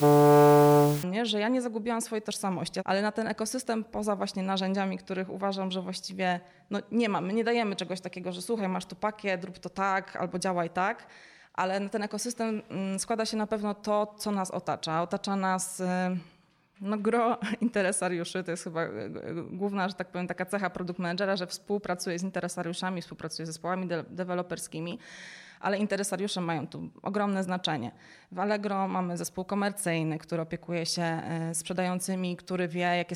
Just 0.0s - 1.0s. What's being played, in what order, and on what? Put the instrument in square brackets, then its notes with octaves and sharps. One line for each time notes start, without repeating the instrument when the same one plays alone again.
[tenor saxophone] D3